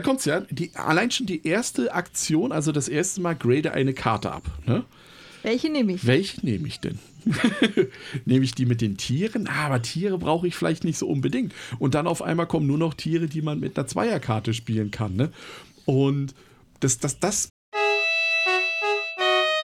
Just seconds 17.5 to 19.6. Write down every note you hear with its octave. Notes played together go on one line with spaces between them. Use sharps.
G#4 E5
F#4
G#4
F#4 D#5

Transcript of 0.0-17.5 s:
kommt es ja, die, allein schon die erste Aktion, also das erste Mal grade eine Karte ab. Ne? Welche nehme ich? Welche nehme ich denn? nehme ich die mit den Tieren? Ah, aber Tiere brauche ich vielleicht nicht so unbedingt. Und dann auf einmal kommen nur noch Tiere, die man mit einer Zweierkarte spielen kann. Ne? Und das, das, das